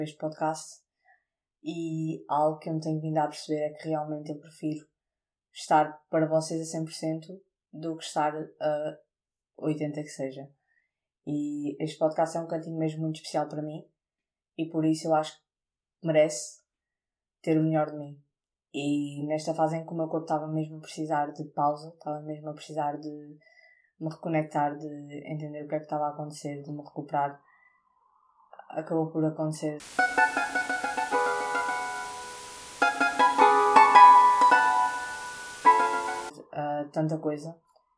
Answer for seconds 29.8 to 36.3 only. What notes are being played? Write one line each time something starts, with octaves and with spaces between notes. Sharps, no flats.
F#5
F#5 A5
F5 G#5
F#5
F#5
F5 G#5
F#5 A5
G#4 B4 D5 F#5
F5
F#5
F5
F#5
F5 G#5
F5 G#5
G#5 B5
G#4 B4 D5 A5 C#6
A5 C#6
G#5 B5
B5
F#5 A5
F4 A4 C#5 G#5 B5
F5 G#5
F5
F#5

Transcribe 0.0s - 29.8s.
este podcast e algo que eu me tenho vindo a perceber é que realmente eu prefiro estar para vocês a 100% do que estar a 80% que seja. E este podcast é um cantinho mesmo muito especial para mim e por isso eu acho que merece ter o melhor de mim. E nesta fase em que o meu corpo estava mesmo a precisar de pausa, estava mesmo a precisar de me reconectar, de entender o que é que estava a acontecer, de me recuperar, acabou por acontecer